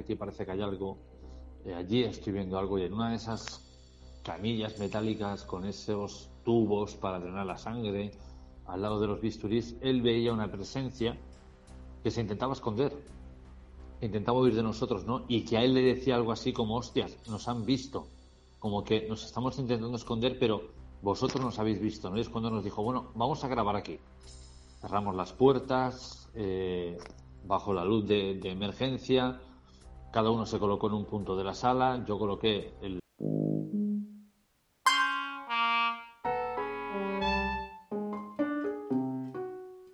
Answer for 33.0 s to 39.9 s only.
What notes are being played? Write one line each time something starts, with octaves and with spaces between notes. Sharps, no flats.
G#1
G#3
C#4 C6 G6
A#3
D#1 A#3 A4 B4 F#5 A#5
C#4 G#4 G#5 B5
G3
C2 F#3 A5
G#3
C6
D4
G#4
C3
F#4